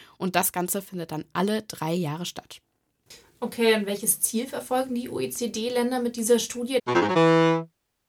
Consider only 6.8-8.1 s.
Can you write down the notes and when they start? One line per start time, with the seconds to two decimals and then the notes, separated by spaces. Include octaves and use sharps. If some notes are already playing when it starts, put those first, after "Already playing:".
6.88 B2
6.95 F2
7.02 G#2
7.09 F#3
7.16 E3